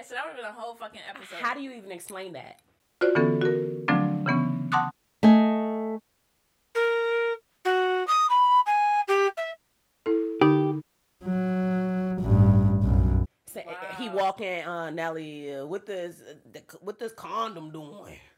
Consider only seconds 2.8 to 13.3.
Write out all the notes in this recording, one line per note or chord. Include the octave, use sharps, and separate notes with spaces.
F4 F#4 C5 D5
D3 E3 B3 C#4 A4
F#4 A#4
D3 F3 F#3 A3 C4 D4
C#3 E3 B3 C#4
F#5 A5 C6 D6 D#6 F#6
A3 D#5 G#5
A#4
F#4
D#6
B5
G#5
G4
E5
E4 A4
D3 D#4 G4
F#3
A1 G2
B1 F#2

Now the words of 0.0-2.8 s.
So that would have been a whole fucking episode. How do you even explain that?